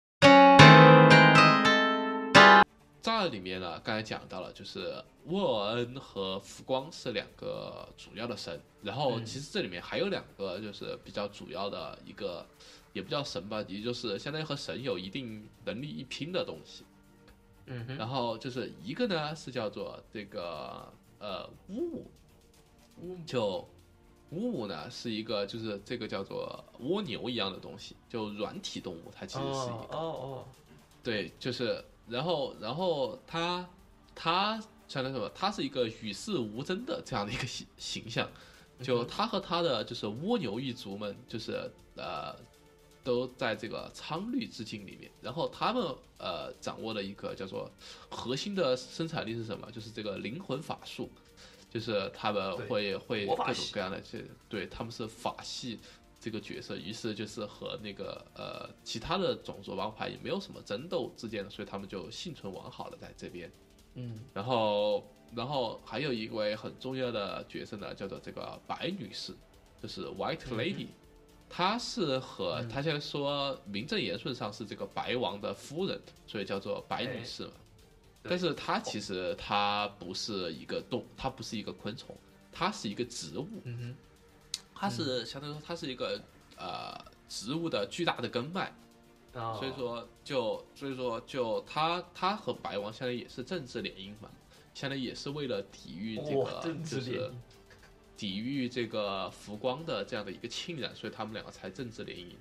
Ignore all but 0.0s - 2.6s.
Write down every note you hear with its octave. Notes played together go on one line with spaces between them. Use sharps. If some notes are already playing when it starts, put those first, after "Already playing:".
F#3 C#4
D#3 E3 A3 C4 G#4 B4
G#3 G5 A#5
D#5 E5
A4
G3 E4 F4 G4 G#4 B4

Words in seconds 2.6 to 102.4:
这里面呢，刚才讲到了，就是沃恩和福光是两个主要的神，然后嗯。其实这里面还有两个就是比较主要的一个，也不叫神吧，也就是相当于和神有一定能力一拼的东西。嗯哼，然后就是一个呢是叫做这个呃乌姆，就乌姆呢是一个就是这个叫做蜗牛一样的东西，就软体动物，它其实是一哦个。哦哦对，就是然后然后它它相当于什么？它是一个与世无争的这样的一个形形象。就他和他的就是蜗牛一族们，就是呃，都在这个苍绿之境里面。然后他们呃掌握了一个叫做核心的生产力是什么？就是这个灵魂法术，就是他们会会各种各样的这对他们是法系这个角色，于是就是和那个呃其他的种族王牌也没有什么争斗之间的，所以他们就幸存完好了在这边。嗯然后，然后还有一位很重要的角色呢，叫做这个白女士，就是 White Lady，、她是和她现在说名正言顺上是这个白王的夫人，所以叫做白女士嘛。对但是它其实它不是一个动，它不是一个昆虫，它是一个植物，嗯它是相当于说它是一个呃植物的巨大的根脉，所以说就所以说就他他和白王相当于也是政治联姻嘛，相当于也是为了抵御这个就是治联姻抵御这个浮光的这样的一个侵染，所以他们两个才政治联姻。